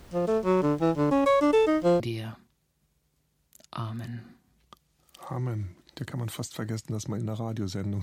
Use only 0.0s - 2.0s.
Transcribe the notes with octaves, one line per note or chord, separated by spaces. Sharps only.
F3
A3
F#3
D3
E3
D3
C#4
C#5
D4
A4
D#4
F3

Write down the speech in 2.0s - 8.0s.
dir. Amen. Amen. Da kann man fast vergessen, dass man in der Radiosendung